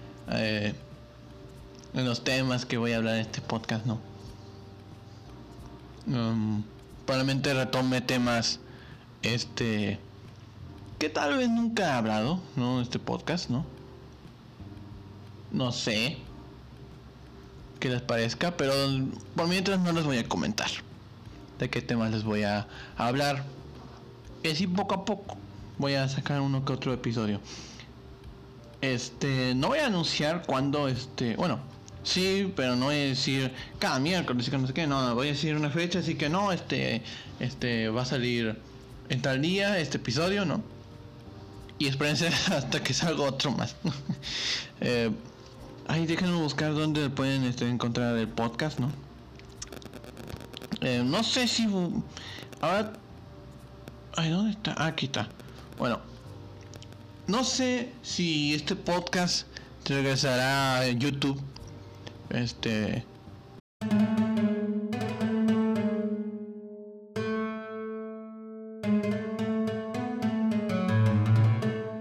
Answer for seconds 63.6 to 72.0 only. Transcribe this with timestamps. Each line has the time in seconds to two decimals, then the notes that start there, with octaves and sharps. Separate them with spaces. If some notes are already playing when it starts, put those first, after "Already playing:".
63.81 A3
63.91 G#3
63.99 A3
64.17 A3
64.37 G#3
64.93 B3
65.01 A3
65.09 B3
65.21 A3
65.48 A3
65.76 G#3
67.16 A3
68.83 G#3
69.03 G#3
69.11 A3
69.39 A3
69.67 A3
69.94 B3
70.22 A3
70.51 G#3
70.69 F#3
70.88 A2
71.06 G#2
71.26 A2
71.36 C#3
71.44 B2
71.62 A3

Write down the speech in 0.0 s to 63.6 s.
Eh, en los temas que voy a hablar en este podcast, ¿no? Um, probablemente retome temas. Este. Que tal vez nunca he hablado, ¿no? Este podcast, ¿no? No sé. Qué les parezca, pero por mientras no les voy a comentar de qué temas les voy a hablar. Y poco a poco voy a sacar uno que otro episodio. Este, no voy a anunciar cuándo, este, bueno, sí, pero no voy a decir cada miércoles, no sé qué, no, voy a decir una fecha, así que no, este, este, va a salir en tal día este episodio, ¿no? Y espérense hasta que salga otro más. eh, ahí déjenme buscar dónde pueden este, encontrar el podcast, ¿no? Eh, no sé si... Ahora... Ay, ¿dónde está? Ah, aquí está. Bueno, no sé si este podcast regresará a YouTube. Este.